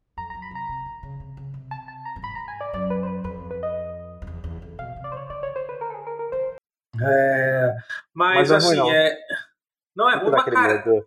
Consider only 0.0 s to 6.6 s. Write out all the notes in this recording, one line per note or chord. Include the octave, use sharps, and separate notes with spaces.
F2 A#5
A#5
F#2
B5
C3 A#5
C3
D3
C#3
C3
C#3
C3
A5
A5
A#5
G2
G#2 B5
A#5
G#5
D5
F#2 D5
B4
C5
B4
F2 B4
B4
D#5
F2
E2
E2
F2
B2 F5
C3
D5
C#3 C5 C#5
D3 D5
C#5
C5
B4
A#4
A4
G#4
A#4
A#4
D#3 C5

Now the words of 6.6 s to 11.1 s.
É, mas, Mas não é ruim, assim, não. é. Não é daquele cara, medo.